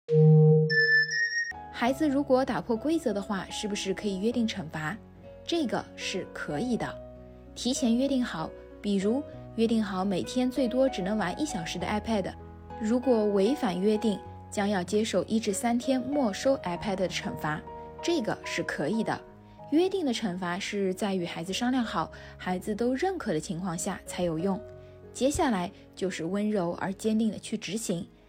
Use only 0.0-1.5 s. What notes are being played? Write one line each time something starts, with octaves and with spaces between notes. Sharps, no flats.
D#3
A6
A#6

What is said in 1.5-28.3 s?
孩子如果打破规则的话，是不是可以约定惩罚？这个是可以的，提前约定好，比如 约定好每天最多只能玩一小时的 iPad，如果违反约定，将要接受一至三天没收 iPad 的惩罚，这个是可以的。约定的惩罚是在与孩子商量好、孩子都认可的情况下才有用。接下来就是温柔而坚定的去执行，